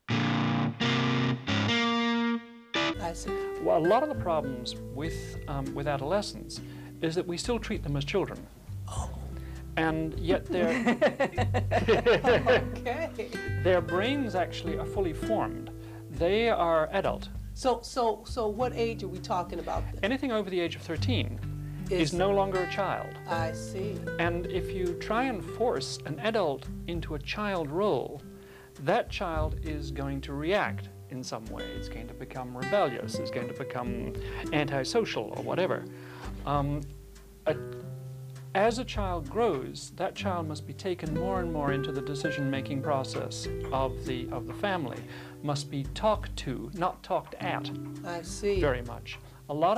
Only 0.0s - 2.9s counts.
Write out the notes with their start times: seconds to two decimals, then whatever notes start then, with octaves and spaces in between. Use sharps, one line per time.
0.10 A#2 D3
0.81 C3 A#3
1.48 G#2 C#4
1.68 A#3
2.76 E4 D5